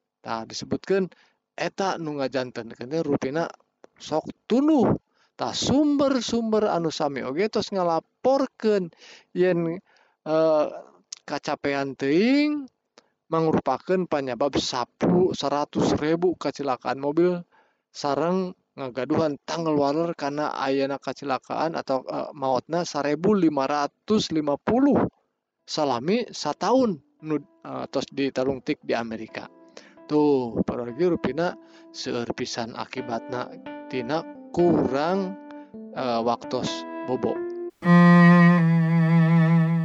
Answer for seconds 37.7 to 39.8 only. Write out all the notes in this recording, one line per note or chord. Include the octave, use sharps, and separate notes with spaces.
F3
E3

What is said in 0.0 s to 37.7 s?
Nah, disebutkan eta nu ngajanten kene rupina sok tunuh tak sumber-sumber anu sami oge tos ngalaporkeun yen uh, kacapean teuing mangrupakeun penyebab sapu 100 ribu kecelakaan mobil sarang ngagaduhan tanggal waler karena ayana kecelakaan atau uh, mautna 1550 salami setahun nu uh, tos ditarung tik di Amerika. Tuh paragi rupina seueur pisan akibatna tina kurang uh, waktu bobo.